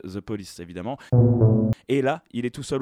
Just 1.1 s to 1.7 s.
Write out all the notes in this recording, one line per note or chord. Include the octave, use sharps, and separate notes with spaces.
B2
A#2
A2